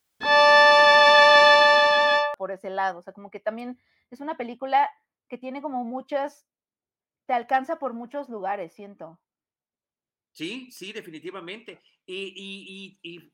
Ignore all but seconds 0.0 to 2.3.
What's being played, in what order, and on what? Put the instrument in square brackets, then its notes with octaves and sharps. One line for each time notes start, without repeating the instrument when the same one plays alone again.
[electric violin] D5 A5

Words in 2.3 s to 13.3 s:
por ese lado, o sea, como que también es una película que tiene como muchas te alcanza por muchos lugares, siento. Sí, sí, definitivamente. Y,